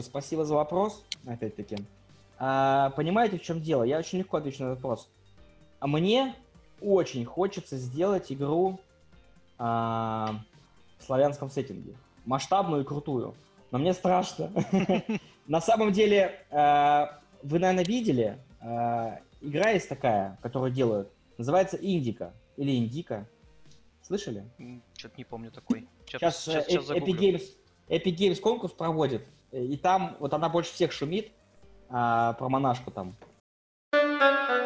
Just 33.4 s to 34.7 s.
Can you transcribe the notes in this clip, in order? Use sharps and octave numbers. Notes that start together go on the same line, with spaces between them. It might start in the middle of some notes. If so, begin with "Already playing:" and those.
D4
C#4
B3